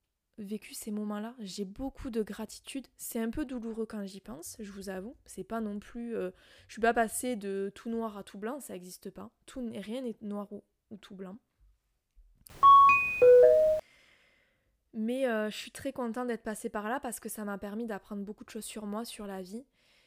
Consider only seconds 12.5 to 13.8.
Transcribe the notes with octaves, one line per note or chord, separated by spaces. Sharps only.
C#6
D#7
B4
D#5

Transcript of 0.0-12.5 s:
vécu ces moments-là. J'ai beaucoup de gratitude. C'est un peu douloureux quand j'y pense, je vous avoue. C'est pas non plus. je suis pas passée de tout noir à tout blanc, ça n'existe pas. Tout, rien n'est noir ou, ou tout blanc.